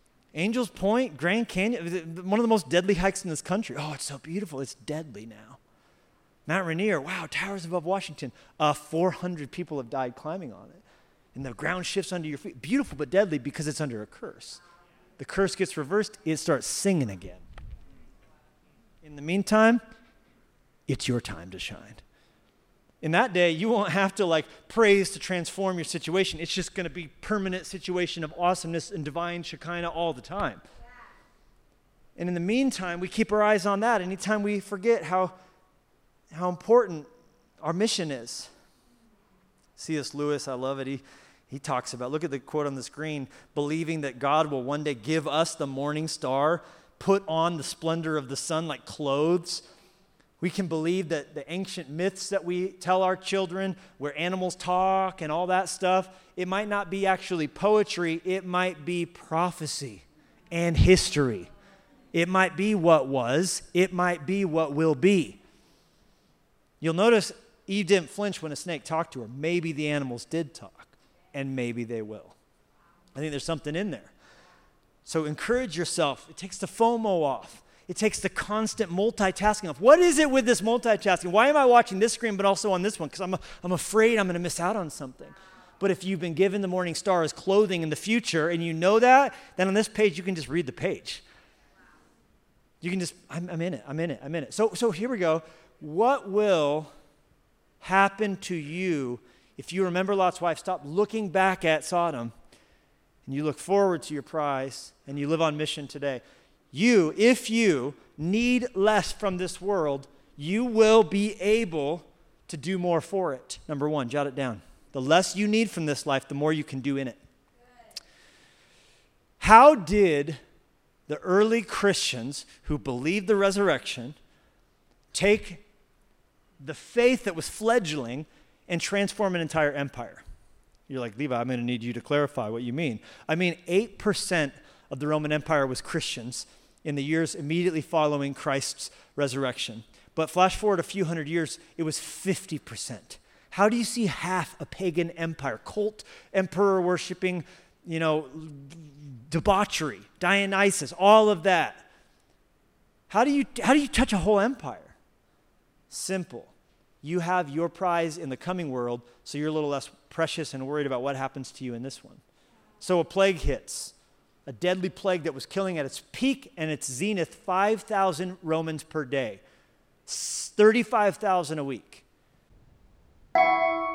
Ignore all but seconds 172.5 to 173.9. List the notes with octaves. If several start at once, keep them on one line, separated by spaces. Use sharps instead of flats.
E4 F#5 C#6